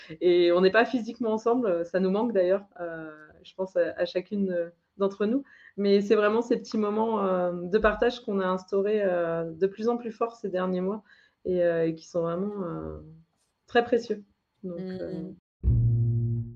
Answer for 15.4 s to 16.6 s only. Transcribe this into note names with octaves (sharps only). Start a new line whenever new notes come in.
G#1 A#2